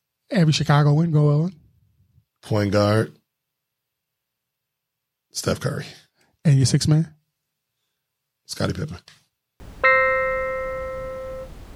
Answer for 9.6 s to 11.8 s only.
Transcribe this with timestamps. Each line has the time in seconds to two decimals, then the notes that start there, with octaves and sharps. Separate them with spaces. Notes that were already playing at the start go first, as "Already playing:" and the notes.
9.84 C5 E6 A#6 C7